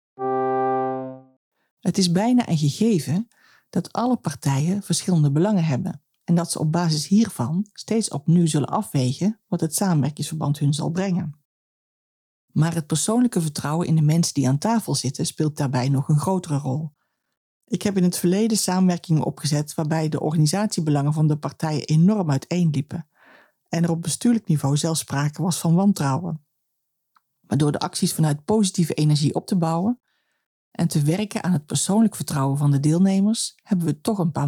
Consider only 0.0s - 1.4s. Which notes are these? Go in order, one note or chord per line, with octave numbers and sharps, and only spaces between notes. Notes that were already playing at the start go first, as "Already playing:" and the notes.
C3 G4